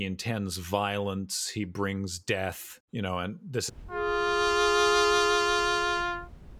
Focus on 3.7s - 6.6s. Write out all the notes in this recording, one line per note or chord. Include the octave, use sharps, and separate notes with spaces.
F4 G#4